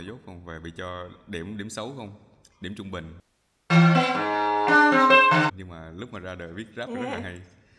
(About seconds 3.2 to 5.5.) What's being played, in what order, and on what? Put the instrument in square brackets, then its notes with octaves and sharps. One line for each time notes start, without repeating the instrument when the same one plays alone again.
[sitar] E3
B3
G#2
D4
C4
C5
D3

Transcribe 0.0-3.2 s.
là dốt không? Và bị cho điểm điểm xấu không? Điểm trung bình.